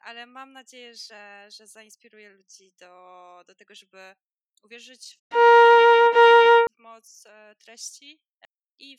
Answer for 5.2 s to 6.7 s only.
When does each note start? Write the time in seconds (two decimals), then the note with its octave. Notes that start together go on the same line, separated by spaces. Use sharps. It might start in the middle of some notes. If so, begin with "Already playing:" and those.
5.35 A#4
6.14 A#4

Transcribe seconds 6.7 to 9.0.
w moc e, treści i,